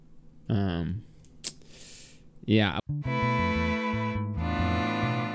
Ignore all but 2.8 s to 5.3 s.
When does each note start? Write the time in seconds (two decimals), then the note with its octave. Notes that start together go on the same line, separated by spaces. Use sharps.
2.89 D3
3.05 C3 A3 E4 B4
3.22 B2
3.38 F2
3.55 E2
3.93 A2
4.15 G#2
4.37 E2 A2 E3 B3 D4 F4
4.59 F2
5.03 B2